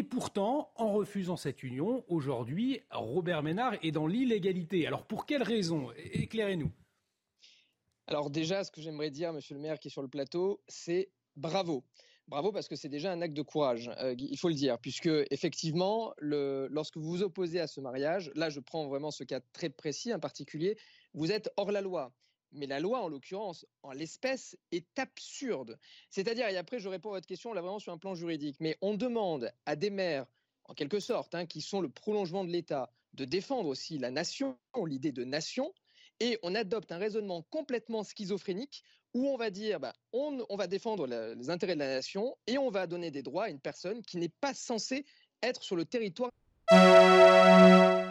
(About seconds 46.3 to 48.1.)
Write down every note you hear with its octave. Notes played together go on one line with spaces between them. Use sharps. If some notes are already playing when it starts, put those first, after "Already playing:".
F#3 E5